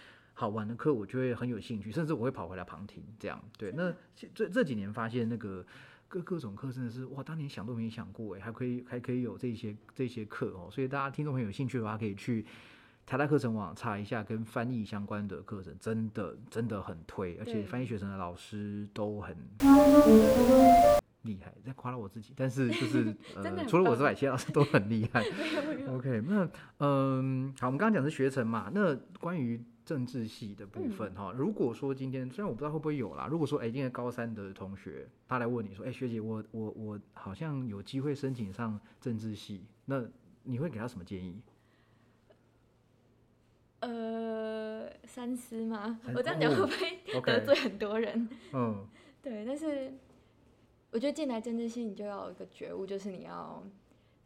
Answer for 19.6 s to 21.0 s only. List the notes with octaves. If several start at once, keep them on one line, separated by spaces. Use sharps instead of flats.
C#4
D5
D4
A3
C5
B3
C4
F5
D5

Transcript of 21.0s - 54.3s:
厉害，在夸了我自己，但是就是 呃，除了我之外，其他老师都很厉害。OK，那嗯，好，我们刚刚讲是学成嘛，那关于政治系的部分哈，如果说今天虽然我不知道会不会有啦，如果说哎，今天高三的同学他来问你说，哎，学姐，我我我好像有机会申请上政治系，那 你会给他什么建议？呃，三思吗？我这样讲会不会得罪很多人？嗯，对，但是。我觉得进来政治系，你就要有一个觉悟，就是你要